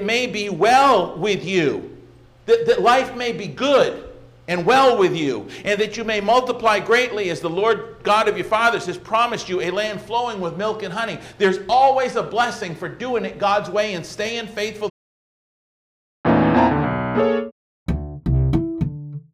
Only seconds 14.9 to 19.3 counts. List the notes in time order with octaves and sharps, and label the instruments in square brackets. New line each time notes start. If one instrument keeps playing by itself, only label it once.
[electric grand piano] E2 A#2 E3 A3 C#4 D#4
E2 A#2 C4 E4 A5 A#5
D#2 D3
B1
A#3 G#4 A4 C#5
[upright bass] D2
C2
E4
D3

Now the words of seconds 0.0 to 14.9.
may be well with you, that, that life may be good and well with you, and that you may multiply greatly as the Lord God of your fathers has promised you a land flowing with milk and honey. There's always a blessing for doing it God's way and staying faithful